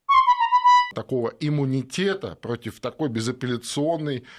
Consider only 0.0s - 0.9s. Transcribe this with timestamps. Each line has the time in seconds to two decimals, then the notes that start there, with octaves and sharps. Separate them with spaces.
0.09 C#6
0.14 C6
0.27 B5
0.40 A#5
0.51 B5
0.64 B5